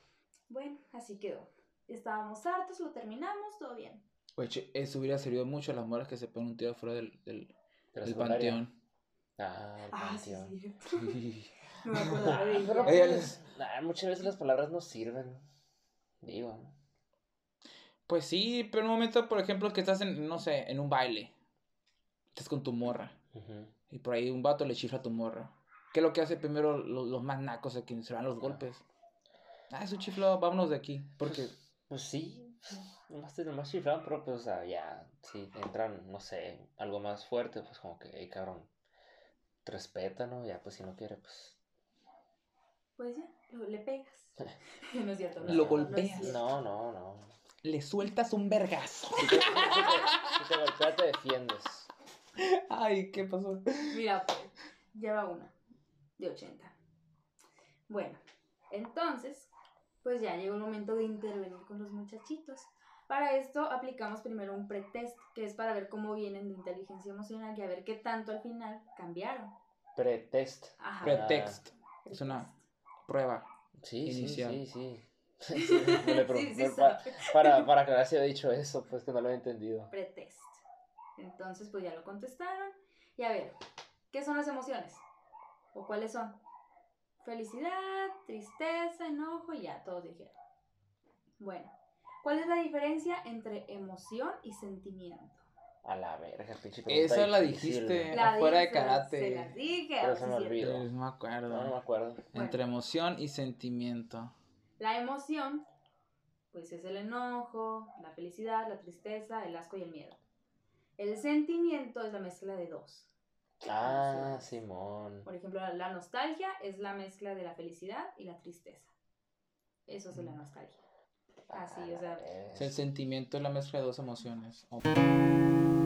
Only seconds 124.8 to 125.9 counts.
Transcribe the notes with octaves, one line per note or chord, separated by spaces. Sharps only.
D#3
C#3 E3